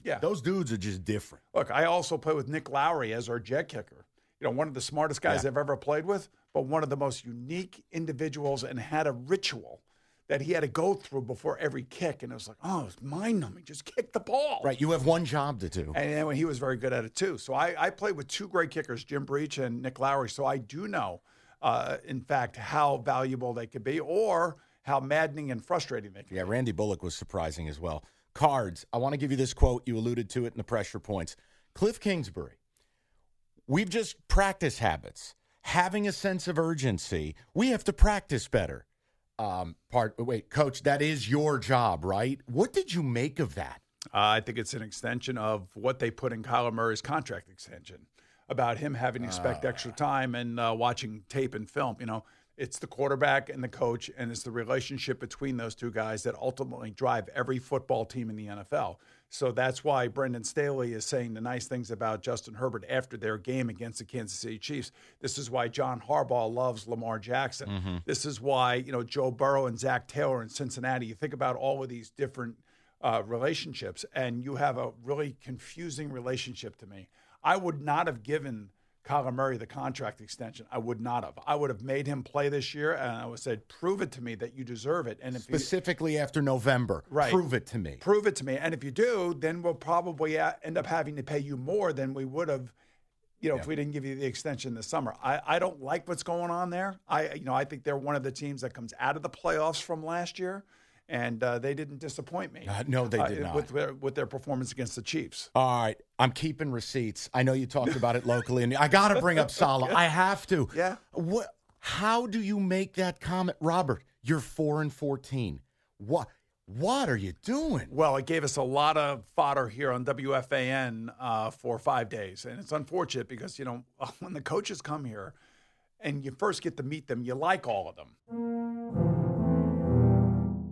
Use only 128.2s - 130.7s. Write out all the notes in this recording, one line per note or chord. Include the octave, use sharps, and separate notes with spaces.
A#3
D2 A2 C3 E3 F3
E2 E3 A3 C4
E2 A#2 G3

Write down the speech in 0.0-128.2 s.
Yeah. those dudes are just different. Look, I also play with Nick Lowery as our jet kicker. You know, one of the smartest guys Yeah. I've ever played with, but one of the most unique individuals and had a ritual that he had to go through before every kick. And it was like, oh, it's mind numbing. Just kick the ball. Right, you have one job to do. And then he was very good at it too. So I, I played with two great kickers, Jim Breach and Nick Lowery. So I do know, uh, in fact, how valuable they could be or how maddening and frustrating they can Yeah, Randy Bullock was surprising as well. Cards. I want to give you this quote. You alluded to it in the pressure points. Cliff Kingsbury. We've just practice habits, having a sense of urgency. We have to practice better. Um, part. Wait, coach, that is your job, right? What did you make of that? Uh, I think it's an extension of what they put in Kyler Murray's contract extension about him having to expect extra time and uh, watching tape and film. You know, it's the quarterback and the coach, and it's the relationship between those two guys that ultimately drive every football team in the NFL. So that's why Brandon Staley is saying the nice things about Justin Herbert after their game against the Kansas City Chiefs. This is why John Harbaugh loves Lamar Jackson. This is why, you know, Joe Burrow and Zac Taylor in Cincinnati. You think about all of these different uh, relationships, and you have a really confusing relationship to me. I would not have given Kyler Murray the contract extension. I would not have. I would have made him play this year, and I would have sauld prove it to me that you deserve it. And if you, Specifically after November. Right. Prove it to me. prove it to me, and if you do, then we'll probably uh, end up having to pay you more than we would have. You know, if we didn't give you the extension this summer, I, I don't like what's going on there. I you know I think they're one of the teams that comes out of the playoffs from last year, and uh, they didn't disappoint me. Uh, no, they did not. with their, with their performance against the Chiefs. All right, I'm keeping receipts. I know you talked about it locally, and I got to bring up Saleh. I have to. Yeah. What? How do you make that comment, Robert? You're four and fourteen. What? What are you doing? Well, it gave us a lot of fodder here on WFAN uh, for five days. And it's unfortunate because, you know, when the coaches come here and you first get to meet them, you like all of them.